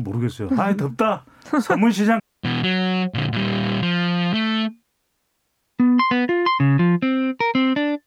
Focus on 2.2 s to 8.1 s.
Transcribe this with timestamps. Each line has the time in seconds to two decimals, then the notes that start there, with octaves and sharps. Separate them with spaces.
2.44 B2 E3
2.63 F#3
3.14 A#2 D3
3.33 A#2 G3
3.82 F3
4.34 A3
5.80 B3
5.99 C6
6.11 B3
6.29 F4
6.46 C6
6.60 C#3
6.79 F3
7.02 C4
7.40 A#4
7.55 C4
7.76 D4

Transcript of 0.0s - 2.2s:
모르겠어요. 아, 덥다. 서문시장